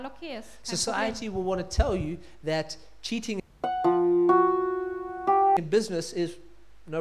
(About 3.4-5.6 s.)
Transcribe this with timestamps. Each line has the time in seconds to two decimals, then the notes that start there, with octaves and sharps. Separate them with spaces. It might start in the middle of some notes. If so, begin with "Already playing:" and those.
3.64 F#5
3.84 F3
4.29 F#4
5.27 G4